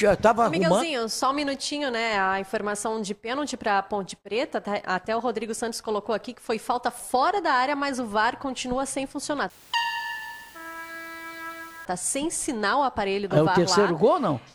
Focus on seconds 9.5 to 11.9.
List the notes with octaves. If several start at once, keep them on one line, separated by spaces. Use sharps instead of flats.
A5 A#5
E4